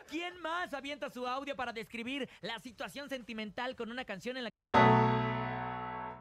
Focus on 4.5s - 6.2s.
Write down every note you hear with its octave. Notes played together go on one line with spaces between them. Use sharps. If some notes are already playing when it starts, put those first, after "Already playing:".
B1 F#3 A3 E5 D#6